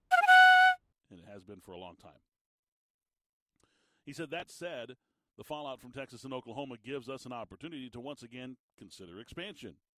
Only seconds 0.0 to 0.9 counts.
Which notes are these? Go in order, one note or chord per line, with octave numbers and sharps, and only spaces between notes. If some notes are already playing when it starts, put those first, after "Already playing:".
F#5
F5
G#5
F#5